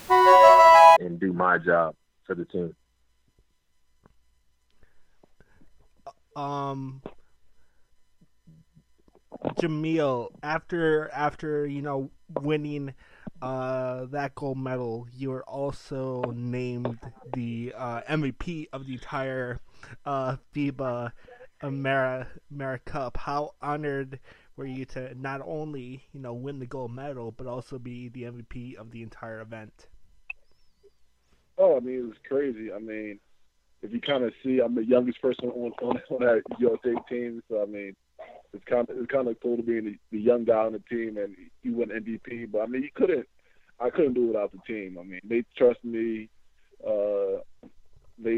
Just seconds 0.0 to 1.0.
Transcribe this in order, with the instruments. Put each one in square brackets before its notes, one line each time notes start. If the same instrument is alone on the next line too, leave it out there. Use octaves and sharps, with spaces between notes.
[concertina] F#4 [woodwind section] B5
[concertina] C#5
E5
E5
G#5